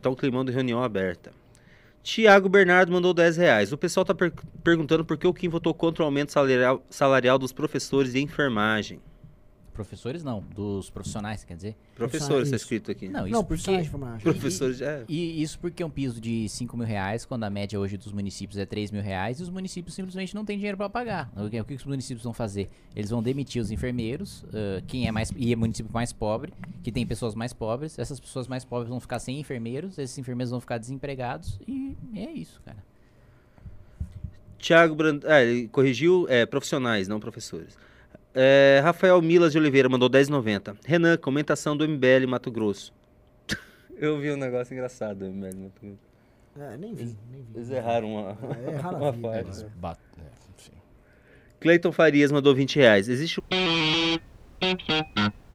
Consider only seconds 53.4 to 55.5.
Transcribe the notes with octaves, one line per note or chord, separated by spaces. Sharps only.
F#3
E3
D#3
E3
F#3
D#3
G#2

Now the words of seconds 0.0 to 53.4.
tá um climão de reunião aberta. Tiago Bernardo mandou 10 reais. O pessoal tá per- perguntando por que o Kim votou contra o aumento salarial, salarial dos professores de enfermagem. Professores não, dos profissionais, quer dizer. Professores, tá Isso. escrito aqui. Não, isso Não, porque... profissionais de enfermagem. Professores, é. E isso porque é um piso de 5 mil reais, quando a média hoje dos municípios é 3 mil reais, e os municípios simplesmente não têm dinheiro para pagar. O que, o que os municípios vão fazer? Eles vão demitir os enfermeiros, ah, quem é mais e é município mais pobre, que tem pessoas mais pobres, essas pessoas mais pobres vão ficar sem enfermeiros, esses enfermeiros vão ficar desempregados, e é isso, cara. Thiago Brand... Ah, ele corrigiu, é, profissionais, não professores. É, Rafael Milas de Oliveira mandou 10,90. Renan, comentação do MBL Mato Grosso. Eu vi um negócio engraçado do MBL Mato Grosso. É, nem vi, nem vi. Eles erraram uma, É, uma parte. Eles bat- é. Cleiton Farias mandou 20 reais. Existe